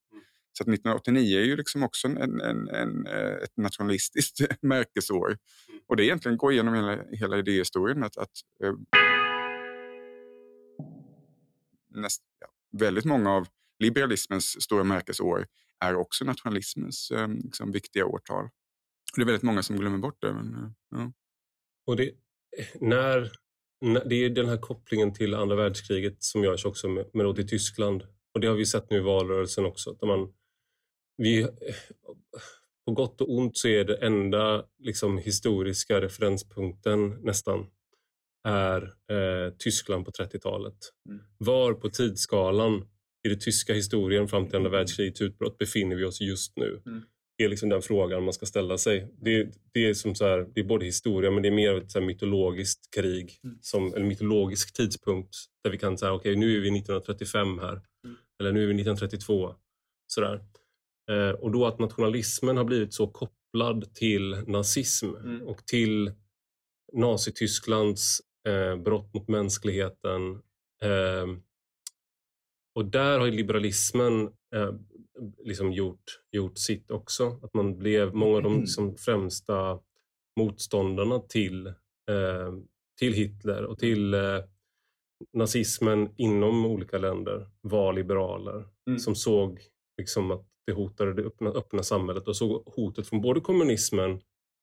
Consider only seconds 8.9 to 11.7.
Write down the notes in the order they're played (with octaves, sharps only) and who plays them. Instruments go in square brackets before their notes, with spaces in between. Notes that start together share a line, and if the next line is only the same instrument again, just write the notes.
[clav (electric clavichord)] B3 G#4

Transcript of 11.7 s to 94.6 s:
näst, ja, väldigt många av liberalismens stora märkesår är också nationalismens eh, liksom, viktiga årtal. Och det är väldigt många som glömmer bort det. Men, ja. Och det, när, det är den här kopplingen till andra världskriget som görs också med, med då till Tyskland. Och det har vi sett nu i valrörelsen också. Där man, vi, på gott och ont så är det enda liksom, historiska referenspunkten nästan är eh, Tyskland på 30-talet. Mm. Var på tidsskalan i den tyska historien fram till andra världskrigets utbrott befinner vi oss just nu? Mm. Det är liksom den frågan man ska ställa sig. Det, det är, som så här, det är både historia men det är mer ett så mytologiskt krig, mm. som, en mytologisk tidpunkt där vi kan säga okej okay, nu är vi 1935 här, mm. eller nu är vi 1932. Sådär. Eh, och då att nationalismen har blivit så kopplad till nazism mm. och till Nazitysklands eh, brott mot mänskligheten. Eh, och där har liberalismen eh, liksom gjort, gjort sitt också. Att man blev många av de mm. liksom, främsta motståndarna till, eh, till Hitler och till eh, nazismen inom olika länder var liberaler mm. som såg liksom att det hotade det öppna, öppna samhället och såg hotet från både kommunismen